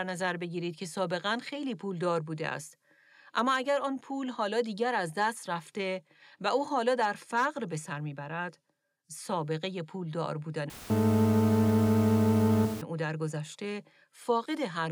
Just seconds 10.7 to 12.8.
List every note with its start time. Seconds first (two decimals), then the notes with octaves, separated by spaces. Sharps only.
10.90 G#2 A3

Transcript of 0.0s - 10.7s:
نظر بگیرید که سابقا خیلی پولدار بوده است اما اگر آن پول حالا دیگر از دست رفته و او حالا در فقر به سر می‌برد سابقه پولدار بودن